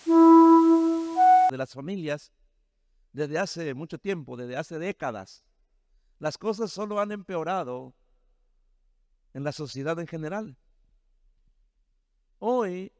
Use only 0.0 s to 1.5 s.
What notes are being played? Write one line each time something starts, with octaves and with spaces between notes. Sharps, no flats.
E4
F#5